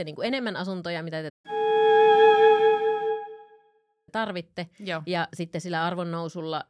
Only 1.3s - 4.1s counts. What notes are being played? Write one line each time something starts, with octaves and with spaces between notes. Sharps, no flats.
A4 G#5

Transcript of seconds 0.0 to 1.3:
niin kuin enemmän asuntoja, mitä te